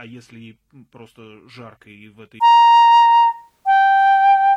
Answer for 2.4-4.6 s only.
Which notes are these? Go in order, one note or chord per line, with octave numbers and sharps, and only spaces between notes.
A#5
G5